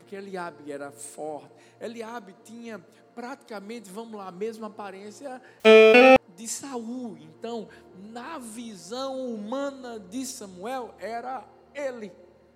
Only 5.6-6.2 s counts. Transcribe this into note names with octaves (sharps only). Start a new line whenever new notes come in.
A3
B3
C4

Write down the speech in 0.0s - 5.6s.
Porque Eliabe era forte. Eliabe tinha praticamente, vamos lá, a mesma aparência